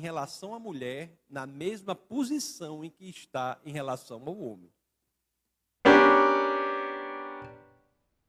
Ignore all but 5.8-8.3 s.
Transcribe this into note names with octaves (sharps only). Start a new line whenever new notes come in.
B3 C#4 D4 G4 A#4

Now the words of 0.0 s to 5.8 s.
relação à mulher na mesma posição em que está em relação ao homem.